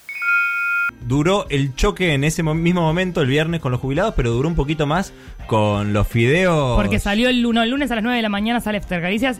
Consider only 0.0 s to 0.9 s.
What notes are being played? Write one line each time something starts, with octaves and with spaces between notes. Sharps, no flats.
C#7
D#7
F6
D#7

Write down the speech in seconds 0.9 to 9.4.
duró el choque en ese mo- mismo momento el viernes con los jubilados, pero duró un poquito más con los fideos. Porque salió el lunes, el lunes a las 9 de la mañana sale After Caricias